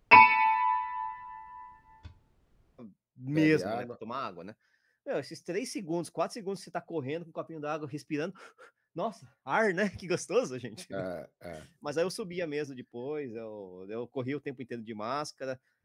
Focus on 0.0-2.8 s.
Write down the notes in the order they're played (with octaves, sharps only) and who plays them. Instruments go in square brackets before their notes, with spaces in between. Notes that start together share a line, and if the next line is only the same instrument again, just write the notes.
[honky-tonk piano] A5 B5 C#7 D#7 E7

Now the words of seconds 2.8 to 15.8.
mesmo, né? Pra tomar água, né? Meu, esses três segundos, quatro segundos você tá correndo com um copinho d'água, respirando. Nossa, ar, né? Que gostoso, gente. É, é. Mas aí eu subia mesmo depois, eu, eu corri o tempo inteiro de máscara.